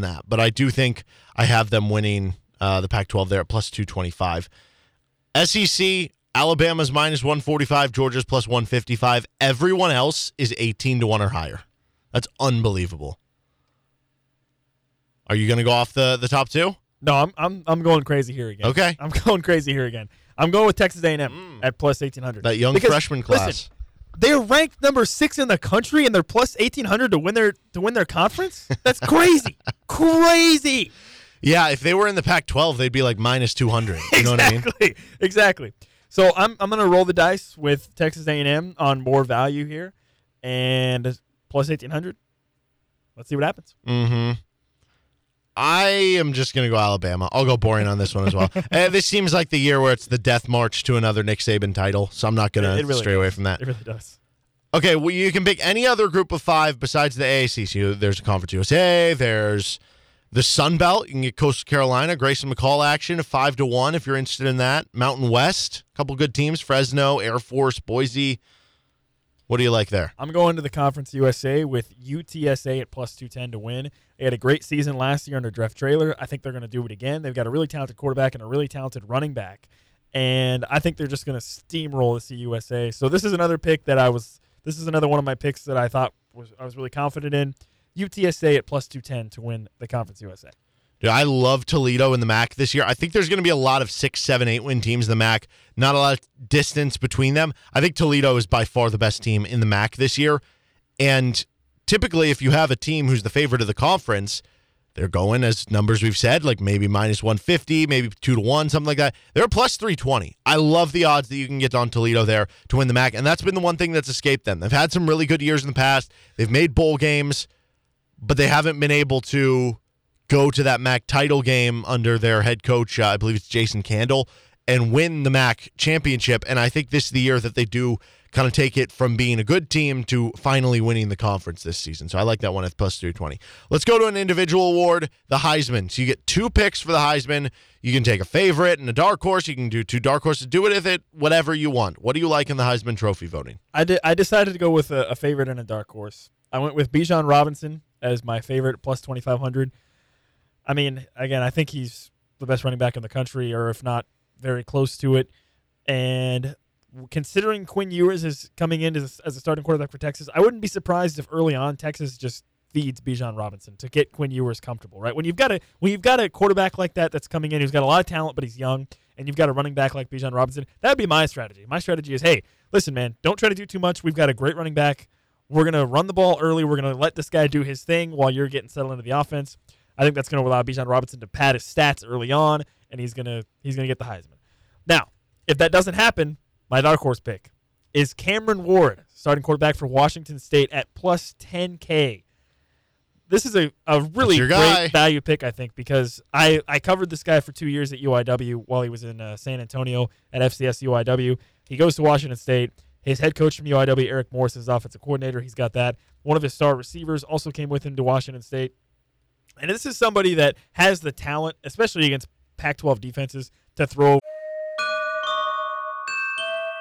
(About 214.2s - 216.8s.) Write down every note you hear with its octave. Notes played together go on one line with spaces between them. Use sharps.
D#5
D6 F#6 D#7
C#6 D#6
G6 E7
E5 G7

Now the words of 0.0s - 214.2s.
that. But I do think I have them winning uh, the Pac-12 there at plus 225. SEC, Alabama's minus 145, Georgia's plus 155. Everyone else is 18 to 1 or higher. That's unbelievable. Are you going to go off the, the top two? No, I'm I'm I'm going crazy here again. Okay. I'm going crazy here again. I'm going with Texas A&M mm. at plus 1800. That young Because, freshman class. listen, they're ranked number 6 in the country and they're plus 1800 to win their to win their conference? That's crazy. crazy. Yeah, if they were in the Pac-12, they'd be like minus 200. You know what I mean? exactly. So I'm I'm going to roll the dice with Texas A&M on more value here and plus 1800. Let's see what happens. Mm-hmm. I am just going to go Alabama. I'll go boring on this one as well. uh, this seems like the year where it's the death march to another Nick Saban title, so I'm not gonna it really stray away from that. It really does. Okay, well, you can pick any other group of five besides the AAC. So there's a Conference USA, there's the Sun Belt. You can get Coastal Carolina, Grayson McCall action, five to one if you're interested in that. Mountain West, a couple good teams: Fresno, Air Force, Boise. What do you like there? I'm going to the Conference USA with UTSA at plus 210 to win. They had a great season last year under Jeff Traylor. I think they're going to do it again. They've got a really talented quarterback and a really talented running back. And I think they're just going to steamroll the CUSA. So this is another pick that I was this is another one of my picks that I thought was I was really confident in. UTSA at plus 210 to win the Conference USA. Dude, I love Toledo in the MAC this year. I think there's going to be a lot of six, seven, eight win teams in the MAC. Not a lot of distance between them. I think Toledo is by far the best team in the MAC this year. And typically, if you have a team who's the favorite of the conference, they're going as numbers we've said, like maybe minus 150, maybe two to one, something like that. They're plus 320. I love the odds that you can get on Toledo there to win the MAC. And that's been the one thing that's escaped them. They've had some really good years in the past, they've made bowl games, but they haven't been able to go to that MAC title game under their head coach, uh, I believe it's Jason Candle, and win the MAC championship. And I think this is the year that they do kind of take it from being a good team to finally winning the conference this season. So I like that one at plus 320. Let's go to an individual award, the Heisman. So you get two picks for the Heisman. You can take a favorite and a dark horse. You can do two dark horses. Do it with it, whatever you want. What do you like in the Heisman Trophy voting? I did. I decided to go with a, a favorite and a dark horse. I went with Bijan Robinson as my favorite, plus twenty five hundred. I mean, again, I think he's the best running back in the country, or if not, very close to it. And considering Quinn Ewers is coming in as, as a starting quarterback for Texas, I wouldn't be surprised if early on Texas just feeds Bijan Robinson to get Quinn Ewers comfortable, right? When you've got a when you've got a quarterback like that that's coming in who's got a lot of talent but he's young, and you've got a running back like Bijan Robinson, that'd be my strategy. My strategy is, hey, listen, man, don't try to do too much. We've got a great running back. We're gonna run the ball early. We're gonna let this guy do his thing while you're getting settled into the offense. I think that's gonna allow Bijan Robinson to pad his stats early on, and he's gonna he's gonna get the Heisman. Now, if that doesn't happen, my dark horse pick is Cameron Ward, starting quarterback for Washington State at plus 10K. This is a, a really your guy. great value pick, I think, because I, I covered this guy for two years at UIW while he was in uh, San Antonio at FCS UIW. He goes to Washington State. His head coach from UIW, Eric Morris, is offensive coordinator. He's got that. One of his star receivers also came with him to Washington State. And this is somebody that has the talent, especially against Pac 12 defenses, to throw